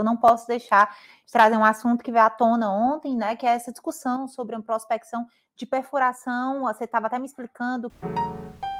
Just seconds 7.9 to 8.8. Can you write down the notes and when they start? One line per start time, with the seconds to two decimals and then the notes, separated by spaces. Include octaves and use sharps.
8.02 E2 C#3 F#3 A3
8.16 A#5
8.63 G5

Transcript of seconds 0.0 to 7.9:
não posso deixar de trazer um assunto que veio à tona ontem, né? Que é essa discussão sobre uma prospecção de perfuração. Você estava até me explicando